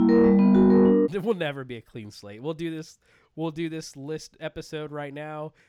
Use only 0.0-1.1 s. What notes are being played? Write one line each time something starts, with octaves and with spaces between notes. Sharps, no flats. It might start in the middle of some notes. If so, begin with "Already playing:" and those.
Already playing: G3 A#3 E4
A#4
G3
B3
F#4
A#4
D4